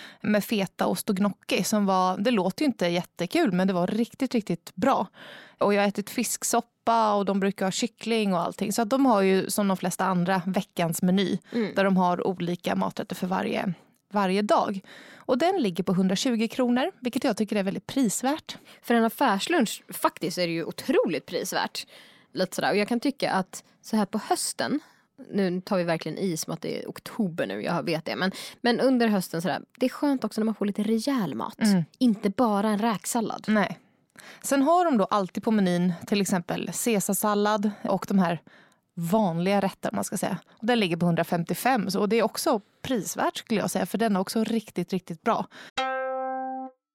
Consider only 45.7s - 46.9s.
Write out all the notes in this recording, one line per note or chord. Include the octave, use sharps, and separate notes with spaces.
C4